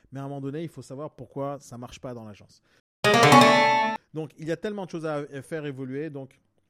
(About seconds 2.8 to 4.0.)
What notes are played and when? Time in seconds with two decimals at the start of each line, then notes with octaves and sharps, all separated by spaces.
3.04 G#3
3.14 A#3
3.23 D3
3.32 C#4
3.41 A3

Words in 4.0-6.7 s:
Donc il y a tellement de choses à faire évoluer, donc